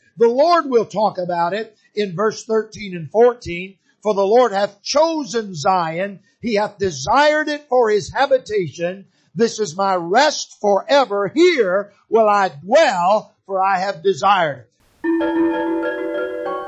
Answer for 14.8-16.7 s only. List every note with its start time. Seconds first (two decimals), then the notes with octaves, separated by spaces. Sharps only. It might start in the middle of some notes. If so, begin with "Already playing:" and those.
15.04 E4
15.20 B4 D5 A5
15.35 E4
15.51 B4 D5 A5
15.67 F#4
15.83 B4 D5
15.98 F#4
16.14 B4 D5
16.29 F#4
16.45 C#5 G5 C#6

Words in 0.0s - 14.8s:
The Lord will talk about it in verse 13 and 14. For the Lord hath chosen Zion. He hath desired it for his habitation. This is my rest forever. Here will I dwell for I have desired it.